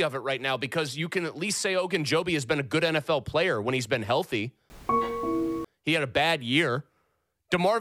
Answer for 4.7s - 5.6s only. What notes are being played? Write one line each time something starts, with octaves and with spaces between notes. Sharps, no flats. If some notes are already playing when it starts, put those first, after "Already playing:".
A#3 C#6
E4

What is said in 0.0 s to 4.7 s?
of it right now because you can at least say Ogunjobi has been a good NFL player when he's been healthy.